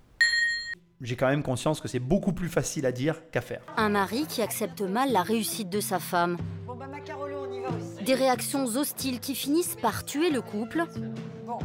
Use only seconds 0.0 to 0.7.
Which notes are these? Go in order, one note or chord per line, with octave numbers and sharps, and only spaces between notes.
A#6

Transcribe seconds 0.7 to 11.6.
j'ai quand même conscience que c'est beaucoup plus facile à dire qu'à faire. Un mari qui accepte mal la réussite de sa femme. Des réactions hostiles qui finissent par tuer le couple.